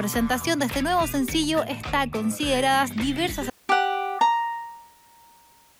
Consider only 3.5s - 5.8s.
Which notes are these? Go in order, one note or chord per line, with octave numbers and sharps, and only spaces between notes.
G4 F#5
A#5